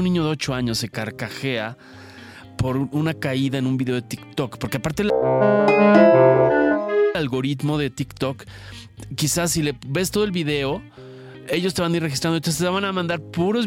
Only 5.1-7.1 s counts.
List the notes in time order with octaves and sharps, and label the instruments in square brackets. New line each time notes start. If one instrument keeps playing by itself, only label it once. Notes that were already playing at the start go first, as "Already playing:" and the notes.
Already playing: [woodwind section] C2 [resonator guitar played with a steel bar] C4
[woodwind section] C3
G#3
D3
[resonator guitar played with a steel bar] G#4
[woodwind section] G#3
[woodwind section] F3 [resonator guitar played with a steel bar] E4
[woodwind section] C3
D2
D4
G#3
G#4